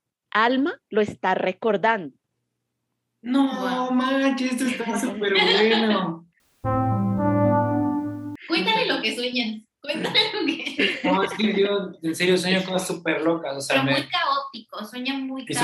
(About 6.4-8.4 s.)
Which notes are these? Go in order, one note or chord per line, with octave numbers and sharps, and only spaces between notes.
A2 C4
G3
A2 D4
B3
D4